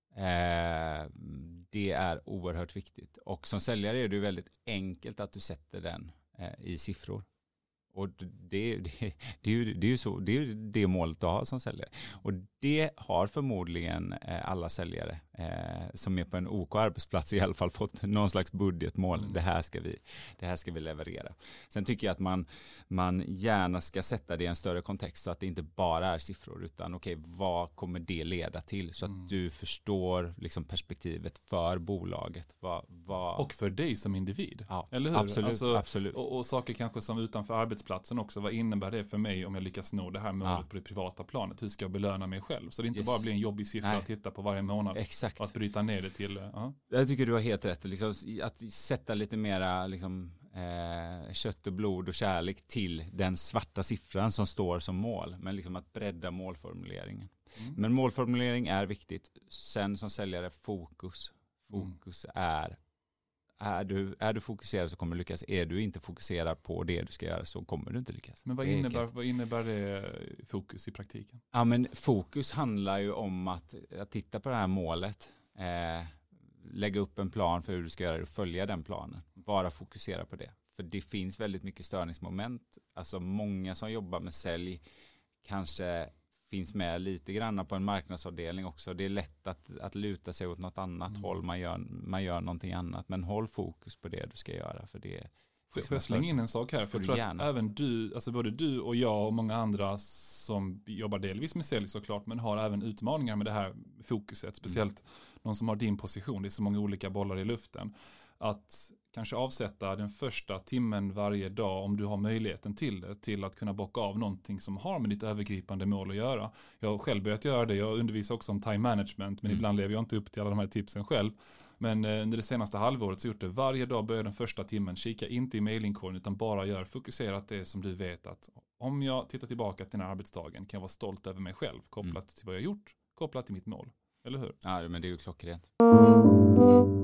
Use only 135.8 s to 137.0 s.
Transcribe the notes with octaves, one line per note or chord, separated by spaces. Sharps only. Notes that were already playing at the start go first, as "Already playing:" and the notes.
Already playing: A#3
A2
G2
G2 B3